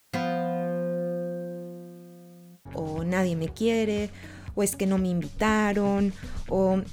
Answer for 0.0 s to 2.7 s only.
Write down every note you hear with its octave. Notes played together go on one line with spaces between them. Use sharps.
F3 B3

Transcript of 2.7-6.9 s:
o nadie me quiere, o es que no me invitaron, o